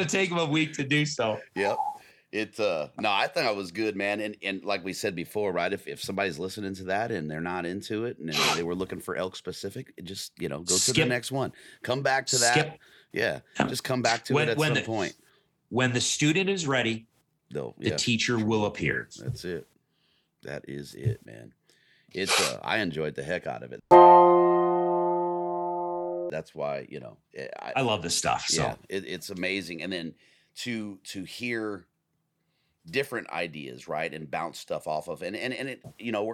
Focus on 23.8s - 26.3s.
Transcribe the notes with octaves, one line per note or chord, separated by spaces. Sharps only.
F3 D#5 F#5 C6